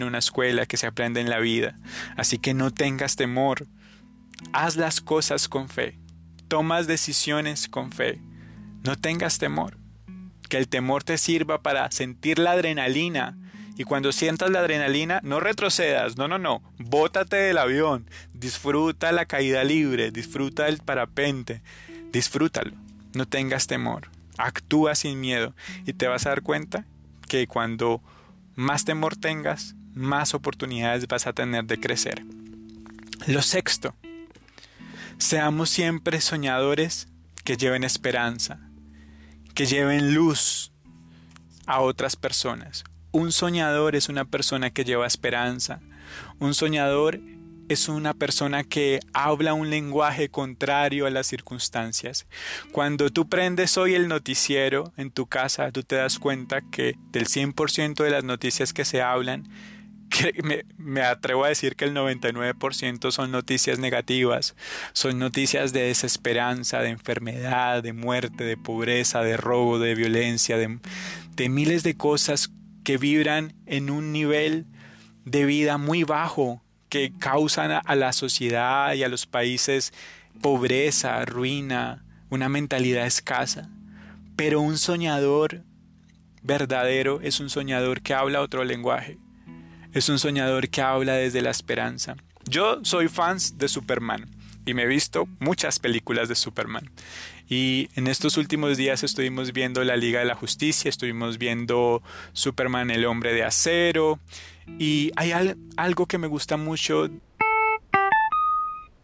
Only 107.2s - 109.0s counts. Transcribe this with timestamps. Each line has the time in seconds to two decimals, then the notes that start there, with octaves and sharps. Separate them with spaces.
107.41 A4
107.94 G4
108.12 A5
108.32 D#6